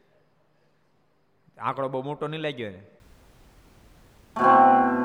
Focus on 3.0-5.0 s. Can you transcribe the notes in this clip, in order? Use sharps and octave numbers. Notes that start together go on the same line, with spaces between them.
B2 A3 C4 E4